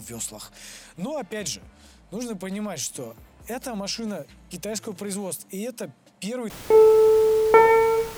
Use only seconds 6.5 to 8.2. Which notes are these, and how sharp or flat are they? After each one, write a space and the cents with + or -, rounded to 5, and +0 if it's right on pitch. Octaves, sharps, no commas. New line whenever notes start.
A4 -10
A4 +40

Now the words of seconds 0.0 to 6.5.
веслах. Но, опять же, нужно понимать, что эта машина китайского производства, и это первое,